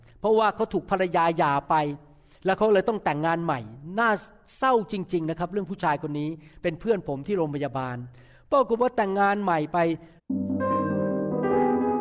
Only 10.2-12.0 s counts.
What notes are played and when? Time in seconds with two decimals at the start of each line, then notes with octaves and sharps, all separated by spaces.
10.30 G2
10.49 G2
10.60 C5
10.70 D#3
10.90 G3
11.11 D#3
11.31 B3
11.43 G4
11.51 B3 G#4
11.72 F2
11.81 G#4